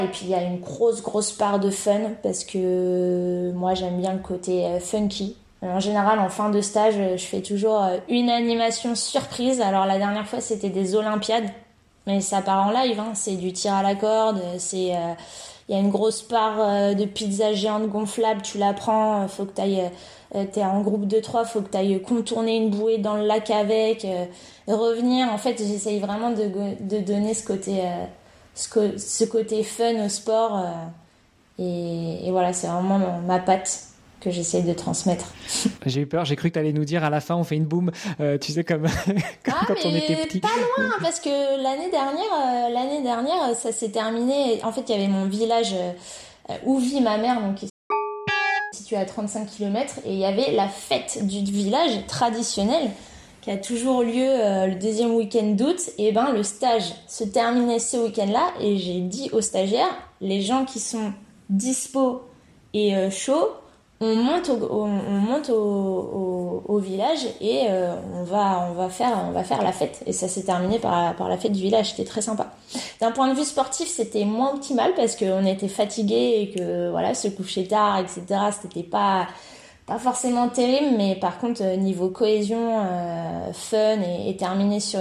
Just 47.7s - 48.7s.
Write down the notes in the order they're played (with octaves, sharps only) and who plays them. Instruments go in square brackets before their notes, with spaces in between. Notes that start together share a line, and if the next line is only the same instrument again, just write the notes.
[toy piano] G#4 A5
[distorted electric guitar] G4 [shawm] G#5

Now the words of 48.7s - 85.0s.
situé à 35 km, et il y avait la fête du village traditionnelle qui a toujours lieu le deuxième week-end d'août, et ben le stage se terminait ce week-end-là et j'ai dit aux stagiaires, les gens qui sont dispo et chauds, on monte au, village et euh, on va faire la fête. Et ça s'est terminé par, par la fête du village. C'était très sympa. D'un point de vue sportif c'était moins optimal parce qu'on était fatigué et que voilà se coucher tard etc c'était pas pas forcément terrible, mais par contre euh, niveau cohésion, euh, fun et, et, terminer sur